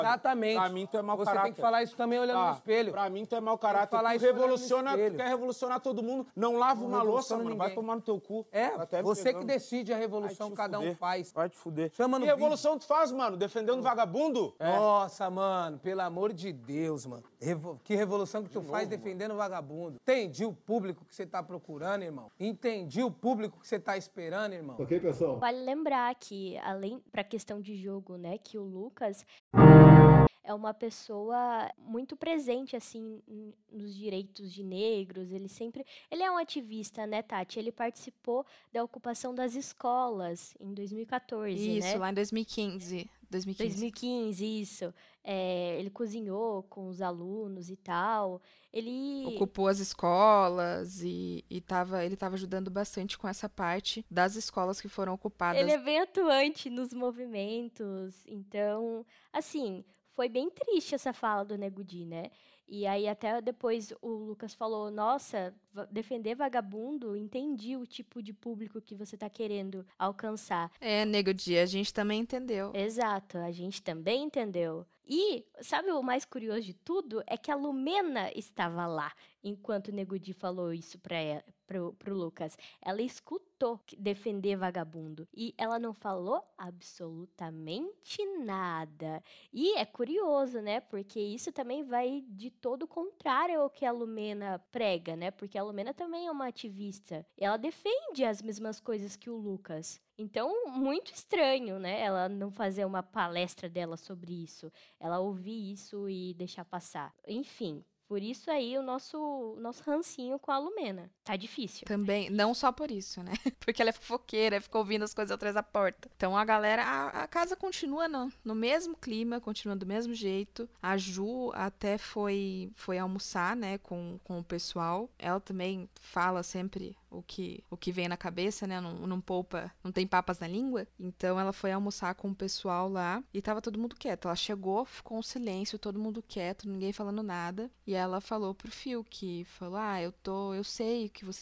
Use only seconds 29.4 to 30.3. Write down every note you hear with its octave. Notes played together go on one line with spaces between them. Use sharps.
C2 D#3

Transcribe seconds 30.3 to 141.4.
é uma pessoa muito presente, assim, nos direitos de negros. Ele sempre. Ele é um ativista, né, Tati? Ele participou da ocupação das escolas em 2014. Isso, né? lá em 2015. 2015. 2015, isso. É, ele cozinhou com os alunos e tal. Ele. Ocupou as escolas e, e tava, ele estava ajudando bastante com essa parte das escolas que foram ocupadas. Ele é bem atuante nos movimentos. Então, assim, foi bem triste essa fala do Nego Di, né? E aí até depois o Lucas falou, nossa, defender vagabundo, entendi o tipo de público que você tá querendo alcançar. É, Nego Dia, a gente também entendeu. Exato, a gente também entendeu. E sabe o mais curioso de tudo? É que a Lumena estava lá enquanto o Nego Di falou isso pra ela, pro, pro Lucas. Ela escutou defender vagabundo e ela não falou absolutamente nada. E é curioso, né? Porque isso também vai de todo contrário ao que a Lumena prega, né? Porque a Lumena também é uma ativista. Ela defende as mesmas coisas que o Lucas. Então, muito estranho, né? Ela não fazer uma palestra dela sobre isso. Ela ouvir isso e deixar passar. Enfim, por isso aí o nosso, nosso rancinho com a Lumena. Tá difícil. Também, não só por isso, né? Porque ela é fofoqueira, fica ouvindo as coisas atrás da porta. Então a galera, a, a casa continua no, no mesmo clima, continua do mesmo jeito. A Ju até foi, foi almoçar, né, com, com o pessoal. Ela também fala sempre o que, o que vem na cabeça, né? Não, não poupa, não tem papas na língua. Então ela foi almoçar com o pessoal lá e tava todo mundo quieto. Ela chegou, ficou um silêncio, todo mundo quieto, ninguém falando nada. E ela falou pro Phil que falou: "Ah, eu tô, eu sei o que vocês